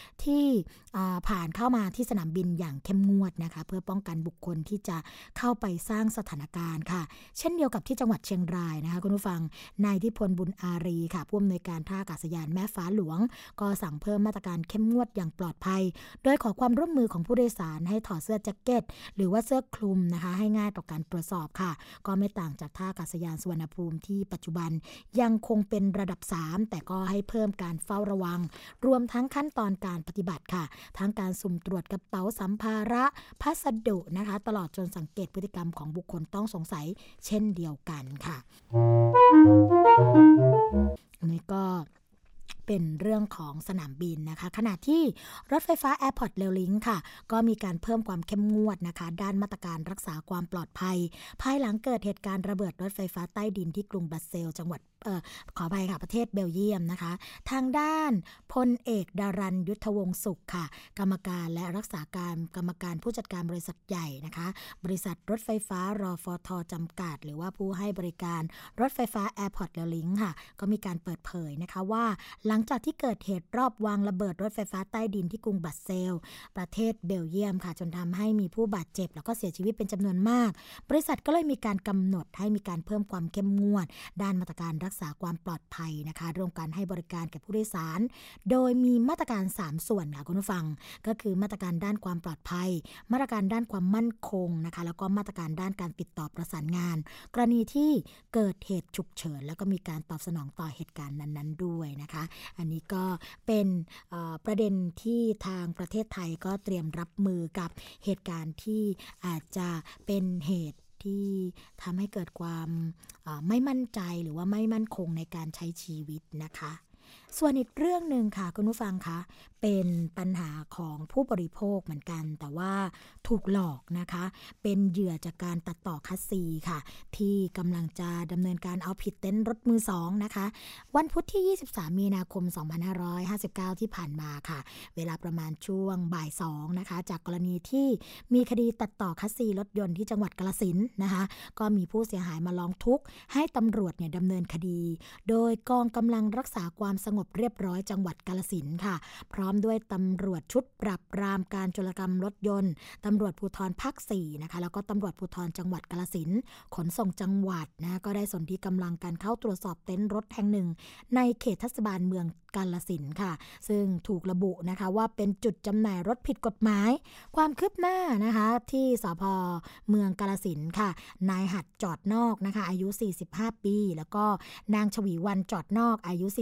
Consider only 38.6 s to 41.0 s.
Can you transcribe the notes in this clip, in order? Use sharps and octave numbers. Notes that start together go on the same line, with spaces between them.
A#2
B4
D#4
G#2
F4
A#4
B2
D#4
C3
A4
C#2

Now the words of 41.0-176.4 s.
อันนี้ก็เป็นเรื่องของสนามบินนะคะ ขณะที่ รถไฟฟ้า Airport r a i l Link ค่ะ ก็มีการเพิ่มความเข้มงวดนะคะ ด้านมาตรการรักษาความปลอดภัยภายหลังเกิดเหตุการณ์ระเบิดรถไฟฟ้าใต้ดินที่กรุงบรัสเซล จังหวัด ออขออภัยค่ะประเทศเบลเยียมนะคะทางด้านพลเอกดารันยุทธวงศ์สุขค่ะกรรมการและรักษาการกรรมการผู้จัดการบริษัทใหญ่นะคะบริษัทรถไฟฟ้ารอฟอทจำกัด หรือว่าผู้ให้บริการ รถไฟฟ้า Airport r a i l Link ค่ะ ก็มีการเปิดเผยนะคะว่า หลังจากที่เกิดเหตุรอบวางระเบิดรถไฟฟ้าใต้ดินที่กรุงบัสเซลประเทศเบลเยียมค่ะ จนทำให้มีผู้บาดเจ็บ แล้วก็เสียชีวิตเป็นจำนวนมากบริษัทก็เลยมีการกำหนดให้มีการเพิ่มความเข้มงวดด้านมาตรการรักษาความปลอดภัยนะคะร่วมกันให้บริการแก่ผู้โดยสาร โดยมีมาตรการ 3 ส่วนค่ะคุณผู้ฟัง ก็คือมาตรการด้านความปลอดภัยมาตรการด้านความมั่นคงนะคะ แล้วก็มาตรการด้านการติดต่อประสานงานกรณีที่เกิดเหตุฉุกเฉิน แล้วก็มีการตอบสนองต่อเหตุการณ์นั้น ๆ ด้วยนะคะอันนี้ก็เป็นประเด็นที่ทางประเทศไทยก็เตรียมรับมือกับเหตุการณ์ที่อาจจะเป็นเหตุ ที่ทำให้เกิดความไม่มั่นใจหรือว่าไม่มั่นคงในการใช้ชีวิตนะคะส่วนอีกเรื่องหนึ่งค่ะคุณผู้ฟังคะเป็นปัญหาของผู้บริโภคเหมือนกัน แต่ว่าถูกหลอกนะคะเป็นเหยื่อจากการตัดต่อคัสซีค่ะที่กำลังจะดำเนินการเอาผิดเต็นท์รถมือสองนะคะ วันพุธที่ 23 มีนาคม 2559 ที่ผ่านมาค่ะ เวลาประมาณช่วงบ่าย2นะคะ จากกรณีที่ มีคดีตัดต่อคัสซีรถยนต์ที่จังหวัดกาลสินนะคะก็มีผู้เสียหายมาร้องทุกข์ให้ตำรวจเนี่ยดำเนินคดีโดยกองกำลังรักษาความามสงบเรียบร้อยจังหวัดกาลสินค่ะพร้อมด้วยตำรวจชุดปรับปรามการโจรกรรมรถยนต์ ตำรวจภูธรภาค4นะคะแล้วก็ตำรวจภูธรจังหวัดกาลสิน ขนส่งจังหวัดนะก็ได้สนที่กำลังการเข้าตรวจสอบเต็นท์รถแห่งหนึ่งในเขตเทศบาลเมืองกาลสินค่ะซึ่งถูกระบุนะคะว่าเป็นจุดจำหน่ายรถผิดกฎหมายความคืบหน้านะคะที่สพเมืองกาลสินค่ะนายหัดจอดนอกนะคะอายุ 45 ปี แล้วก็ นางชวีวันจอดนอกอายุ